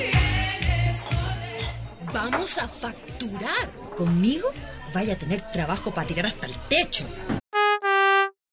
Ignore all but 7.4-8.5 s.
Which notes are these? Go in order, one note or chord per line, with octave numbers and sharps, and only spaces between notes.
G#4
G4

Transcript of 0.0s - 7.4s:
Vamos a facturar. Conmigo vaya a tener trabajo para tirar hasta el techo.